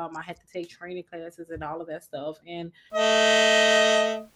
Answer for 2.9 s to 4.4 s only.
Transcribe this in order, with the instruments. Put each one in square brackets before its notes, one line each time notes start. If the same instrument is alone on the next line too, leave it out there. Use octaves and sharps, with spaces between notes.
[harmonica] A3 D#5